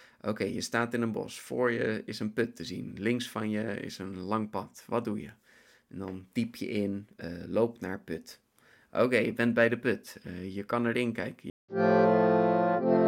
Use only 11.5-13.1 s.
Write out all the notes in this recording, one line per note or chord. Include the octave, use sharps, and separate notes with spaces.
A2 F3 A3 F4 G4
C3 F3 A3 C4 G4
C5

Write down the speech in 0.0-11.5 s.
Oké, je staat in een bos. Voor je is een put te zien. Links van je is een lang pad. Wat doe je? En dan typ je in: eh, loop naar put. Oké, je bent bij de put. Eh, je kan erin kijken.